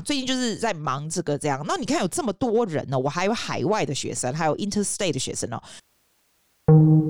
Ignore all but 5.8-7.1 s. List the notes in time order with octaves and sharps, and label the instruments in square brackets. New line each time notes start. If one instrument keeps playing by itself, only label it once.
[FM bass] D#3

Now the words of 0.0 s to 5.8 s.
最近就是在忙这个这样。那你看有这么多人呢，我还有海外的学生，还有 interstate 的学生哦。